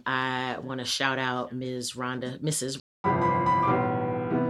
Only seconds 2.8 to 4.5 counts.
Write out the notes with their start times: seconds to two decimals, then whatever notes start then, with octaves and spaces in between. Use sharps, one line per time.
3.04 G1 F2 C3 E3 B5
3.21 B5
3.25 C6
3.46 B5
3.62 D6
3.67 B1 A2 E3 G3 B3 C6
4.30 C3 E3 B3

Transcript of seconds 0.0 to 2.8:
I want to shout out Ms. Ronda, Mrs.